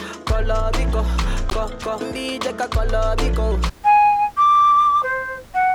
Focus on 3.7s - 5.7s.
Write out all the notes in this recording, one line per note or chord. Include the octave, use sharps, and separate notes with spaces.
G#5
D6
C5
F#5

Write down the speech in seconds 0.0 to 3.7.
color biko, ko, ko. B take a color biko,